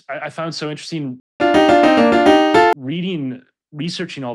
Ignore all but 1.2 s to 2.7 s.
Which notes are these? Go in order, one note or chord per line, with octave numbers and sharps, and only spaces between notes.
D4 F4
D#4 G4
D4 F4
C4 D#4
A#3 D4
D4 F4
D#4 G4
F4 A4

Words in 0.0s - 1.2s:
I, I found so interesting